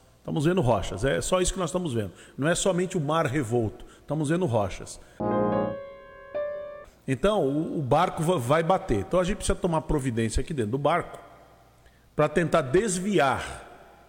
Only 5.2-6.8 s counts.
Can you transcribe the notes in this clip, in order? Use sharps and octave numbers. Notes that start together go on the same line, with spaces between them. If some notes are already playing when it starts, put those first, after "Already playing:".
Already playing: A#1 G#2 F3 G#3
C5
C#5
D5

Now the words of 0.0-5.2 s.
Estamos vendo rochas, é só isso que nós estamos vendo. Não é somente o mar revolto, estamos vendo rochas.